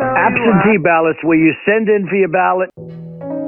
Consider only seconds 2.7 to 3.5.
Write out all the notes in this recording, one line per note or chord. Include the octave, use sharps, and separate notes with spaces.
E2 B2
C#4
D#4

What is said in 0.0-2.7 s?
absentee ballots where you send in for your ballot.